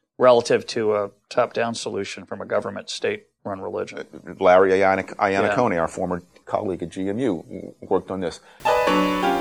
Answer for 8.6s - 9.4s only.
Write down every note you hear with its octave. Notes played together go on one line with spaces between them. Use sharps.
B4 D5 D#5 G#5 A5
F#3 D4 B4 C#5
C#4 F4 G4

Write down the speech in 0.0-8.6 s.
relative to a top-down solution from a government state-run religion. Larry Iannic- Iannaccone, our former colleague at GMU, worked on this.